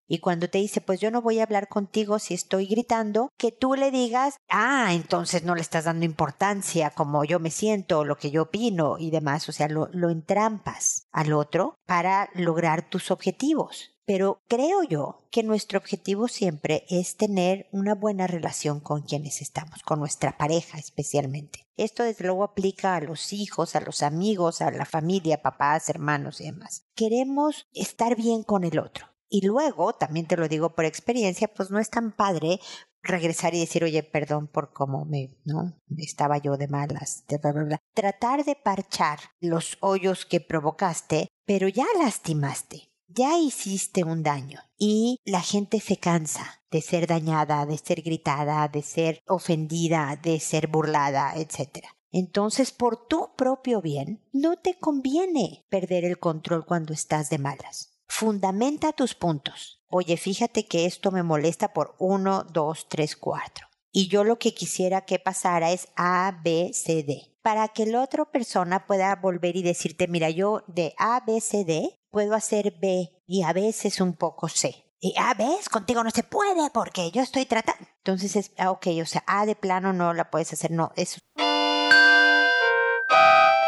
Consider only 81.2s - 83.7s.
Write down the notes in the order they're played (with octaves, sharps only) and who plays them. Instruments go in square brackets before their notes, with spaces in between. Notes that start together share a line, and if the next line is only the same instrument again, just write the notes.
[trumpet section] D4 [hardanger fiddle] B4 F5
[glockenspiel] G6
[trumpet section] A#4 C5
[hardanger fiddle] E5 G5 [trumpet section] F#5 D#6